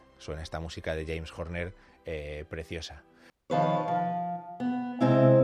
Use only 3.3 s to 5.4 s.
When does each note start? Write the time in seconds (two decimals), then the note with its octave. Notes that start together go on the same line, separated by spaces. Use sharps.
3.50 D#3 F3 B4 C#5
3.88 F3
4.60 B3
5.01 C3 G#3 C4 E4